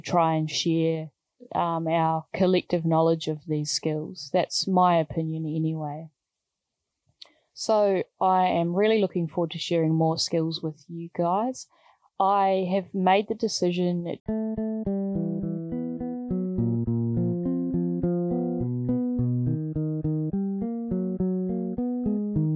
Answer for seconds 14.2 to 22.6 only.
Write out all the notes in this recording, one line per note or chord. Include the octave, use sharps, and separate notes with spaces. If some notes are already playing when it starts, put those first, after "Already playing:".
A3
A3
G3
E3
E3
B3
B3
F#3
A#2
A#2
F3
C4
F3
F3
B3
B2
B3
B2
D#3
D#3
D#3
G3
A#3
F#3
F#3
A#3
B3
G#3
D#3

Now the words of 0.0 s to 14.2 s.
try and share um, our collective knowledge of these skills. That's my opinion anyway. So I am really looking forward to sharing more skills with you guys. I have made the decision